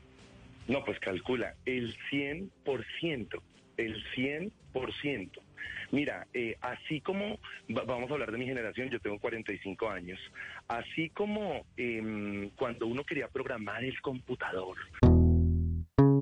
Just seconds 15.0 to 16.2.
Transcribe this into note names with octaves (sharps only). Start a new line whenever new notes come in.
E1 E2 B2
C#3